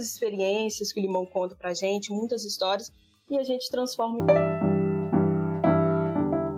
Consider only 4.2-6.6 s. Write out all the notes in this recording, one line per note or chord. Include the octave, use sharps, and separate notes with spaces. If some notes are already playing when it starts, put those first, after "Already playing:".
Already playing: G2 E3 G3
D5
E5
G2 E3 G3
G2 E3 G3
G2 E3 G3 E4
E2 D3 G3 D4
E4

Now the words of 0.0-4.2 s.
experiências que o Limão conta pra gente, muitas histórias, e a gente transforma